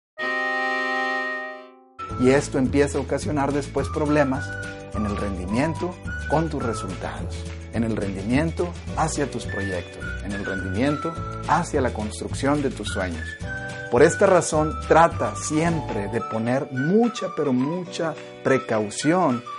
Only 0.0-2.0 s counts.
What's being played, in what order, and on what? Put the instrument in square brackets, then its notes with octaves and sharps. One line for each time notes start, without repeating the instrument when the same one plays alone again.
[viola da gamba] C4 F#4 G4 [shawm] D#5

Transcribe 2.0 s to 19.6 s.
Y esto empieza a ocasionar después problemas en el rendimiento con tus resultados, en el rendimiento hacia tus proyectos, en el rendimiento hacia la construcción de tus sueños. Por esta razón, trata siempre de poner mucha, pero mucha precaución